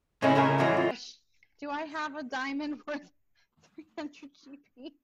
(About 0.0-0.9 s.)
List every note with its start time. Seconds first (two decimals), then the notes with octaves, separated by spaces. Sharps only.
0.22 A2 C#3 G#3 A#3 C#4 E4
0.35 A2 C#3 E4 A#4 G#5
0.58 A2 E3 F#3 G#3
0.77 F4